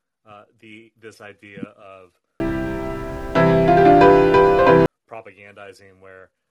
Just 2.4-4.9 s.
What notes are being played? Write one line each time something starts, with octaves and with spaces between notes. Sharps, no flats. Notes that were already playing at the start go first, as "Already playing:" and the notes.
Already playing: C3 G3 E4 G4
C3 E3 G3 E4
F4
G4
D4 F4
G4 B4
G4 B4
C5
C3 E3 G3 G4 B4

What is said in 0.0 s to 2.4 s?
uh, the this idea of